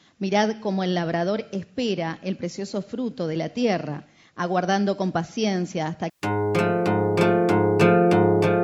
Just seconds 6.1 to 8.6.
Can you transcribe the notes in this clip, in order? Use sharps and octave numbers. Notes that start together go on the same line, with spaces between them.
G#2
F3 A3
G#2
F3 A3
G#2
F3 A3
G#2
F3 A3